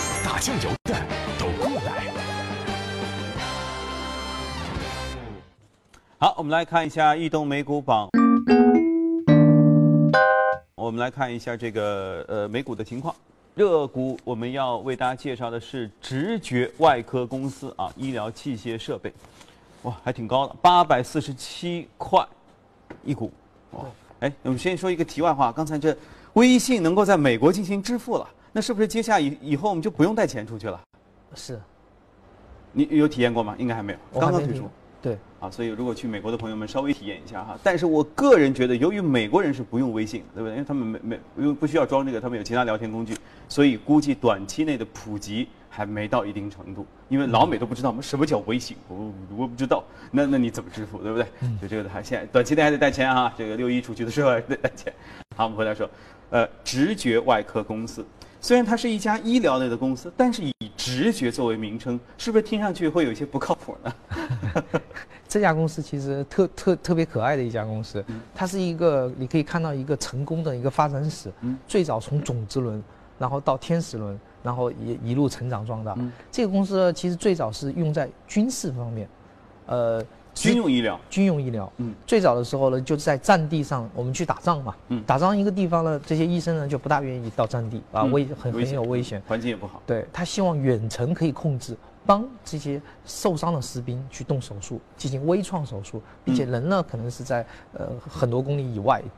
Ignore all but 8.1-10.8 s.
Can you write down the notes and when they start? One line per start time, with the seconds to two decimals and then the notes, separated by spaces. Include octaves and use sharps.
8.14 A#3 C#4 D6
8.47 A#3 B3 G#4 F#5
8.75 E4
9.28 D#3 A#3 D4 D5
10.14 C5 D#5 G5 C6 F#6 G6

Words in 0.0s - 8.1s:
打酱油的都过来。好，我们来看一下异动美股榜。